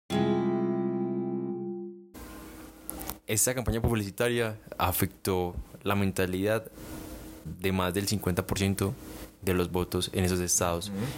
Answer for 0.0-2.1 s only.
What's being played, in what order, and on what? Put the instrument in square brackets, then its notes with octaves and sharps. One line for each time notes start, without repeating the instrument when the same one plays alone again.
[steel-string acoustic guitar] C3 G#3 E4 [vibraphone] G3 F4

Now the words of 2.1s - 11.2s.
esta campaña publicitaria afectó la mentalidad de más del 50% de los votos en esos estados.